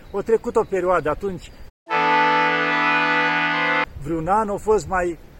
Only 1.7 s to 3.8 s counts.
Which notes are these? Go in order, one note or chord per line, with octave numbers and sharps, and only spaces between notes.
E3 B3 D4 A4
B4
C5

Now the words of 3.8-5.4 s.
vreun an, a fost mai,